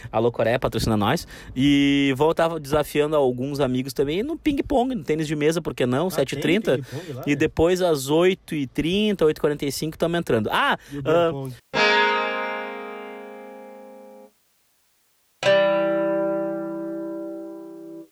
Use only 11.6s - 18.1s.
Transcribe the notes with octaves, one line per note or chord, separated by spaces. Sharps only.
G#3 A#3 C4
E3 G3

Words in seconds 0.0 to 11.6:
Alô, Coreia, patrocina nós. E vou estar desafiando alguns amigos também no ping-pong, no tênis de mesa, por que não? Ah, 7h30. tem ping-pong lá, E né? depois às 8h30, 8h45 estamos entrando. Ah, pong?